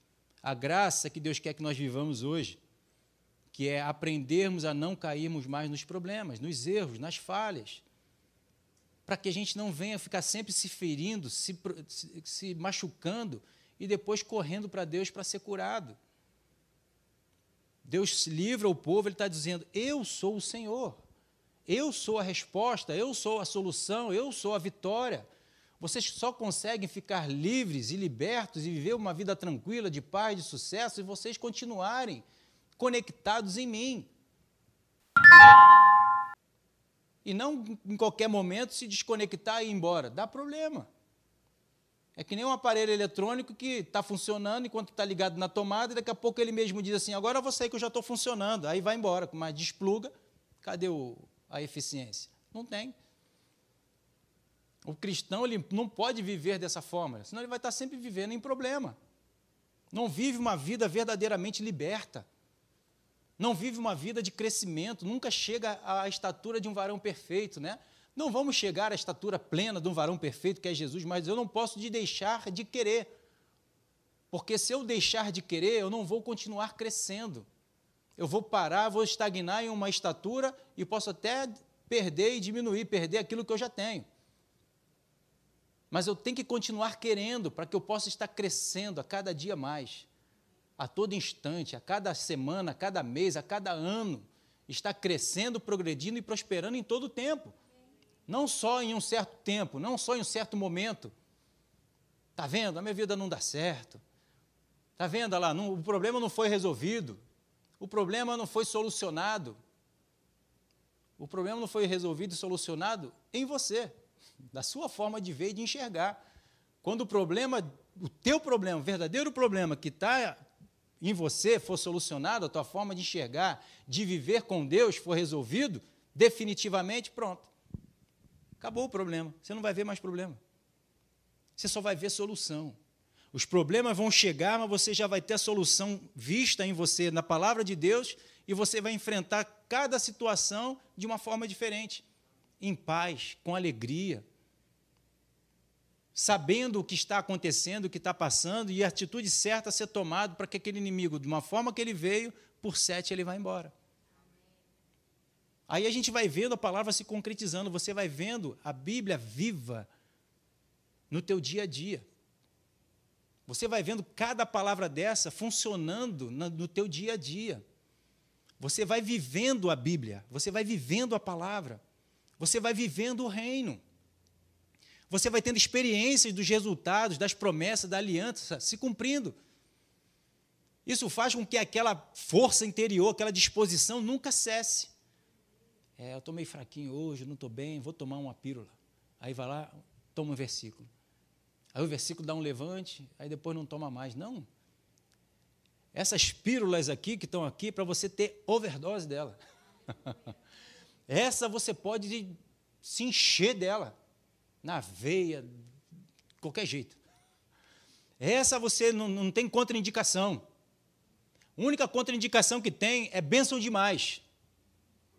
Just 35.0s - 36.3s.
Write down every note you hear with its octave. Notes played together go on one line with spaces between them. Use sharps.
F6
A6
C6
G#5
C6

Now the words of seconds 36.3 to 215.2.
E não em qualquer momento se desconectar e ir embora. Dá problema. É que nem um aparelho eletrônico que está funcionando enquanto está ligado na tomada, e daqui a pouco ele mesmo diz assim: agora eu vou sair que eu já estou funcionando. Aí vai embora, mas despluga, cadê o, a eficiência? Não tem. O cristão ele não pode viver dessa forma, senão ele vai estar sempre vivendo em problema. Não vive uma vida verdadeiramente liberta. Não vive uma vida de crescimento, nunca chega à estatura de um varão perfeito, né? Não vamos chegar à estatura plena de um varão perfeito que é Jesus, mas eu não posso de deixar de querer. Porque se eu deixar de querer, eu não vou continuar crescendo. Eu vou parar, vou estagnar em uma estatura e posso até perder e diminuir, perder aquilo que eu já tenho. Mas eu tenho que continuar querendo para que eu possa estar crescendo a cada dia mais, a todo instante, a cada semana, a cada mês, a cada ano, está crescendo, progredindo e prosperando em todo o tempo. Não só em um certo tempo, não só em um certo momento. Está vendo? A minha vida não dá certo. Está vendo lá? Não, o problema não foi resolvido. O problema não foi solucionado. O problema não foi resolvido e solucionado em você da sua forma de ver e de enxergar. Quando o problema, o teu problema, o verdadeiro problema que está em você for solucionado, a tua forma de enxergar, de viver com Deus for resolvido, definitivamente, pronto. Acabou o problema. Você não vai ver mais problema. Você só vai ver solução. Os problemas vão chegar, mas você já vai ter a solução vista em você, na palavra de Deus, e você vai enfrentar cada situação de uma forma diferente em paz, com alegria, sabendo o que está acontecendo, o que está passando, e a atitude certa a ser tomada para que aquele inimigo, de uma forma que ele veio, por sete ele vai embora. Aí a gente vai vendo a palavra se concretizando, você vai vendo a Bíblia viva no teu dia a dia. Você vai vendo cada palavra dessa funcionando no teu dia a dia. Você vai vivendo a Bíblia, você vai vivendo a palavra. Você vai vivendo o reino. Você vai tendo experiências dos resultados, das promessas, da aliança se cumprindo. Isso faz com que aquela força interior, aquela disposição nunca cesse. É, eu estou meio fraquinho hoje, não estou bem, vou tomar uma pílula. Aí vai lá, toma um versículo. Aí o versículo dá um levante, aí depois não toma mais. Não. Essas pílulas aqui que estão aqui, para você ter overdose dela. Essa você pode se encher dela, na veia, qualquer jeito. Essa você não, não tem contraindicação. A única contraindicação que tem é bênção demais.